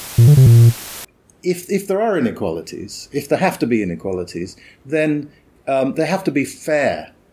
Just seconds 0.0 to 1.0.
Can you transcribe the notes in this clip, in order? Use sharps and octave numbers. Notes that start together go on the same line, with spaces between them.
A#2
D3
C3
A#2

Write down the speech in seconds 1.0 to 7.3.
if if there are inequalities, if there have to be inequalities, then um, they have to be fair.